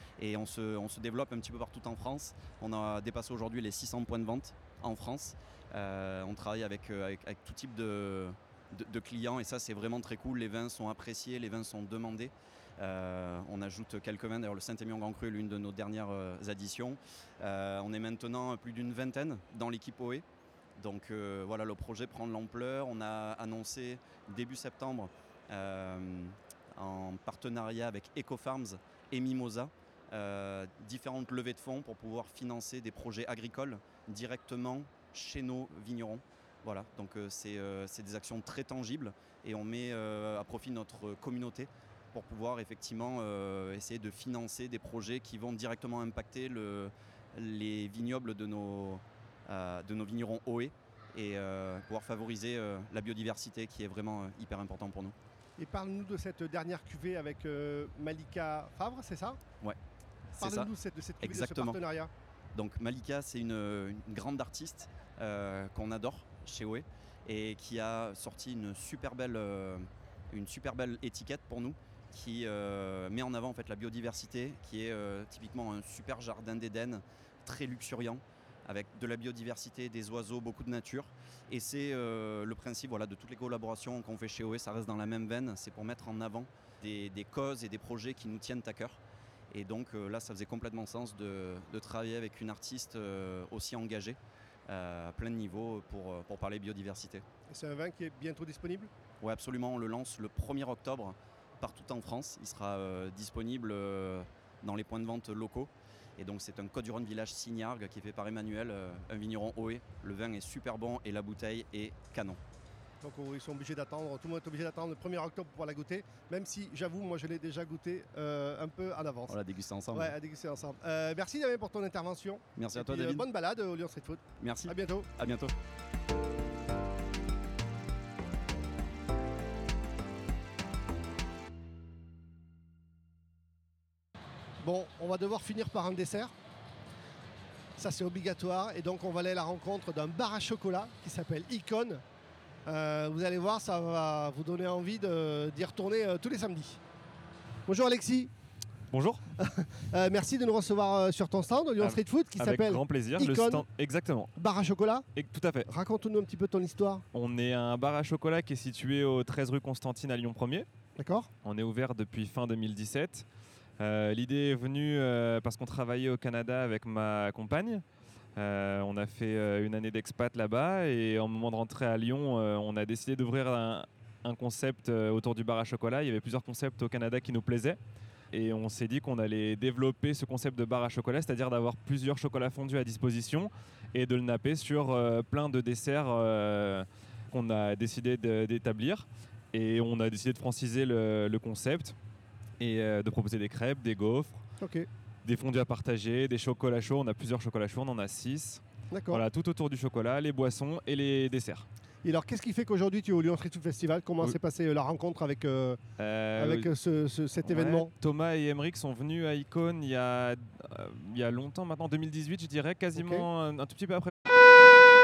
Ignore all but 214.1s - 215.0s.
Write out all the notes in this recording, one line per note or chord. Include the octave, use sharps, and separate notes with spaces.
B4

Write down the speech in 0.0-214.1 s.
Et on se, développe un petit peu partout en France. On a dépassé aujourd'hui les 600 points de vente en France. Euh, on travaille avec, euh, tout type de, clients et ça, c'est vraiment très cool. Les vins sont appréciés, les vins sont demandés. Euh, on ajoute quelques vins, d'ailleurs le Saint-Émilion Grand Cru est l'une de nos dernières euh, additions. Euh, on est maintenant plus d'une vingtaine dans l'équipe OE. Donc euh, voilà, le projet prend de l'ampleur. On a annoncé début septembre euh, en partenariat avec EcoFarms et Mimosa euh, différentes levées de fonds pour pouvoir financer des projets agricoles directement chez nos vignerons. Voilà, donc c'est des actions très tangibles et on met à profit notre communauté pour pouvoir effectivement essayer de financer des projets qui vont directement impacter le- les vignobles de nos, euh, de nos vignerons OE et euh, pouvoir favoriser euh, la biodiversité qui est vraiment hyper important pour nous. Et parle-nous de cette dernière cuvée avec Malika Favre, c'est ça? Ça. Parle-nous de cette, cuvée, de ce Exactement. partenariat. Donc Malika, c'est une, une grande artiste euh, qu'on adore chez OE et qui a sorti une super belle, euh, une super belle étiquette pour nous qui euh, met en avant en fait la biodiversité, qui est typiquement un super jardin d'Éden très luxuriant avec de la biodiversité, des oiseaux, beaucoup de nature. Et c'est euh, le principe voilà, de toutes les collaborations qu'on fait chez OE, ça reste dans la même veine, c'est pour mettre en avant des, des causes et des projets qui nous tiennent à cœur. Et donc euh, là, ça faisait complètement sens de, de travailler avec une artiste euh, aussi engagée à plein de niveaux pour, pour parler biodiversité. Et C'est un vin qui est bientôt disponible? Oui, absolument. On le lance le 1er octobre partout en France. Il sera disponible dans les points de vente locaux. Et donc, c'est un Côte du Rhône village Signargues qui est fait par Emmanuel, euh, un vigneron OE. Le vin est super bon et la bouteille est canon. Donc ils sont obligés d'attendre, tout le monde est obligé d'attendre le 1er octobre pour la goûter, même si j'avoue, moi je l'ai déjà goûté euh, un peu en avance. On l'a dégusté ensemble. Ouais, à déguster ensemble. Euh, merci Damien pour ton intervention. Merci à toi, puis, euh, David. bonne balade au Lyon Street Food. Merci. À bientôt. À bientôt. Bon, on va devoir finir par un dessert. Ça, c'est obligatoire. Et donc, on va aller à la rencontre d'un bar à chocolat qui s'appelle Icon. Euh, vous allez voir, ça va vous donner envie de- d'y retourner euh, tous les samedis. Bonjour Alexis. Bonjour, Euh, merci de nous recevoir sur ton stand Lyon Street Food qui avec s'appelle grand plaisir. Le Icon. stand, exactement, Bar à chocolat. et, tout à fait. Raconte-nous un petit peu ton histoire. On est un bar à chocolat qui est situé au 13 rue Constantine à Lyon 1er. D'accord On est ouvert depuis fin 2017. Euh, L'idée est venue euh, parce qu'on travaillait au Canada avec ma compagne. Euh, on a fait une année d'expat là-bas et au moment de rentrer à Lyon, on a décidé d'ouvrir un, concept autour du bar à chocolat. Il y avait plusieurs concepts au Canada qui nous plaisaient. Et on s'est dit qu'on allait développer ce concept de bar à chocolat, c'est-à-dire d'avoir plusieurs chocolats fondus à disposition et de le napper sur plein de desserts qu'on a décidé d'établir. Et on a décidé de franciser le concept. Et euh, de proposer des crêpes, des gaufres, des fondus à partager, des chocolats chauds. On a plusieurs chocolats chauds, on en a six. d'accord. Voilà, tout autour du chocolat, les boissons et les desserts. Et alors, qu'est-ce qui fait qu'aujourd'hui tu es au Lyon Street Food Festival? Comment Oui. s'est passée euh, la rencontre avec, euh, Euh, avec ce- ce- cet Ouais, événement? Thomas et Emeric sont venus à Icon il y a, il y a longtemps maintenant, 2018 je dirais, quasiment un, un tout petit peu après